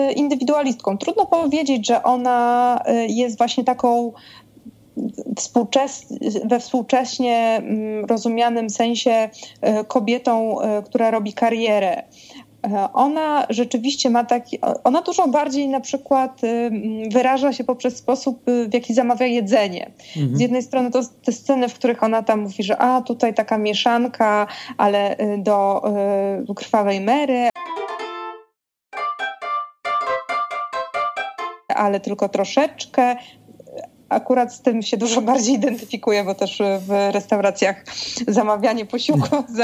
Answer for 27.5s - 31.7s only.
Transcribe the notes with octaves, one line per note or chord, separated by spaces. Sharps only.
F4
E4
G4 A#4
F4 A4
F4 A4
G5
D5 F5
E5 G5
D5 F5
D5 F5
F5
C5 E5
D5 F5
D5 F5
C5 E5
D5 F5
E5 G5
F4 A4